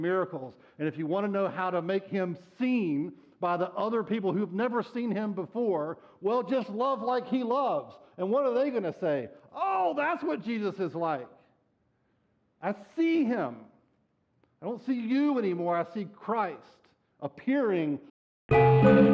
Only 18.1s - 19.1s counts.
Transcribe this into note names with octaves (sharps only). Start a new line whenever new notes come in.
C3 A4 F5 G#5
G3 G#3 C#4 A4 C5 D#6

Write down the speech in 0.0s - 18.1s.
miracles. And if you want to know how to make him seen by the other people who've never seen him before, well, just love like he loves. And what are they going to say? Oh, that's what Jesus is like. I see him. I don't see you anymore. I see Christ appearing